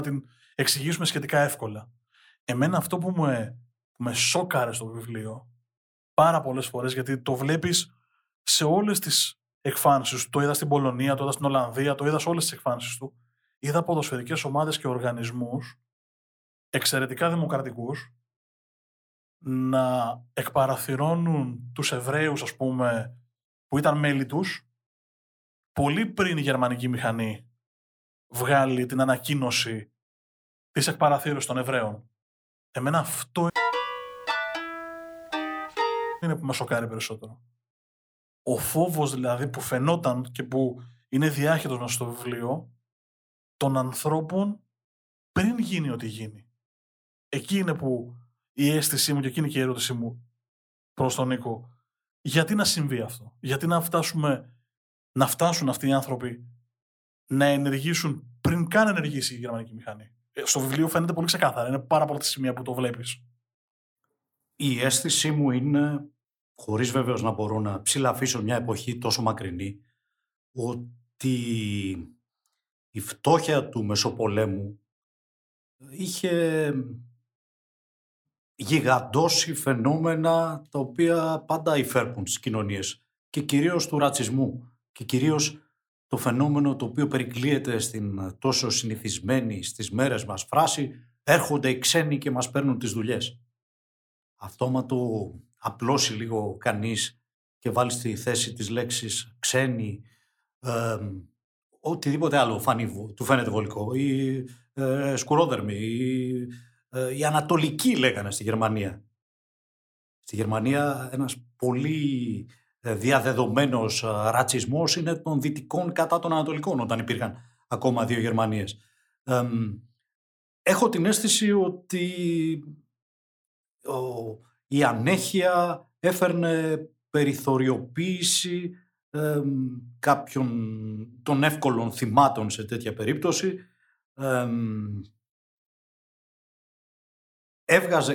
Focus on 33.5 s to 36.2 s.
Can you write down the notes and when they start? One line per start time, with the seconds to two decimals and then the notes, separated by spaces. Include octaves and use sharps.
33.56 A#4 F5 A5 B5
33.73 B4 C#5 D6
34.27 E5 A5 D6 F#6
34.55 E4
35.32 D#4 G4 D5 A5
35.77 G#4 A#4 A5 A#5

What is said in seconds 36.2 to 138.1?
είναι που με σοκάρει περισσότερο. Ο φόβος δηλαδή που φαινόταν και που είναι διάχυτος μας στο βιβλίο των ανθρώπων πριν γίνει ό,τι γίνει. Εκεί είναι που η αίσθησή μου και εκείνη και η ερώτησή μου προς τον Νίκο γιατί να συμβεί αυτό; Γιατί να, φτάσουμε, να φτάσουν αυτοί οι άνθρωποι να ενεργήσουν πριν καν ενεργήσει η γερμανική μηχανή; Ε, στο βιβλίο φαίνεται πολύ ξεκάθαρα. Είναι πάρα πολλά τα σημεία που το βλέπεις. Η αίσθησή μου είναι, χωρίς βέβαιως να μπορώ να ψηλαφίσω μια εποχή τόσο μακρινή, ότι η φτώχεια του Μεσοπολέμου είχε γιγαντώσει φαινόμενα τα οποία πάντα υφέρπουν στις κοινωνίες και κυρίως του ρατσισμού και κυρίως το φαινόμενο το οποίο περικλείεται στην τόσο συνηθισμένη στις μέρες μας φράση έρχονται οι ξένοι και μας παίρνουν τις δουλειές. το απλώσει λίγο κανείς και βάλει στη θέση της λέξης ξένοι ε, οτιδήποτε άλλο φανεί, του φαίνεται βολικό ή ε, σκουρόδερμοι ή ε, οι Ανατολικοί λέγανε στη Γερμανία. Στη Γερμανία ένας πολύ ε, διαδεδομένος ε, ρατσισμός είναι των δυτικών κατά των Ανατολικών όταν υπήρχαν ακόμα δύο Γερμανίες. έχω την αίσθηση ότι η ανέχεια έφερνε περιθωριοποίηση κάποιων των εύκολων θυμάτων σε τέτοια περίπτωση έβγαζε,